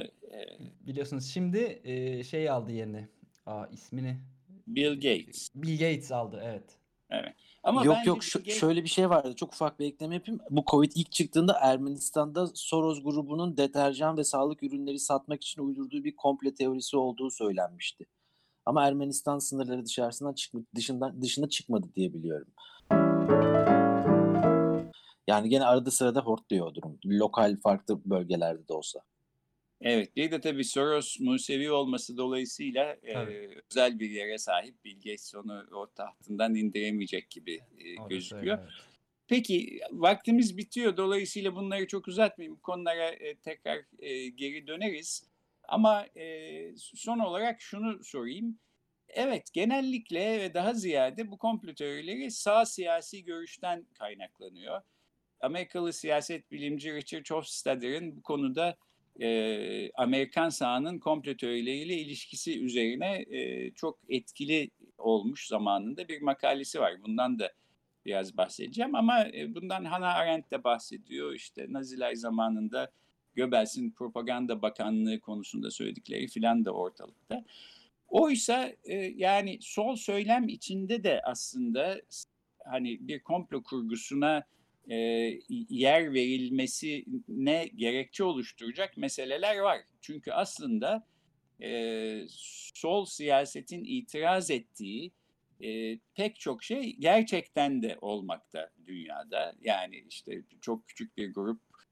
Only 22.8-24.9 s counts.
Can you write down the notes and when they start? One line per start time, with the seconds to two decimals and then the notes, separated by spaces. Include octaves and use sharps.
22.91 E3 G3 C#4 E5
23.28 A2 E3 A3 D4 C#5
23.42 D5
23.54 E5
23.66 A2 G3 C#4 F5
24.05 A2 E3 G3 D4
24.34 F5
24.43 E3 A#3 C#4 E5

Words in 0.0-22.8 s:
E, Biliyorsunuz şimdi e, şey aldı yerine. Aa ismini... Bill Gates. Bill Gates aldı evet. Evet. Ama yok yok şu, Gates... şöyle bir şey vardı. Çok ufak bir ekleme yapayım. Bu Covid ilk çıktığında Ermenistan'da Soros grubunun deterjan ve sağlık ürünleri satmak için uydurduğu bir komple teorisi olduğu söylenmişti. Ama Ermenistan sınırları dışarısından çıkma, dışından dışına çıkmadı diye biliyorum.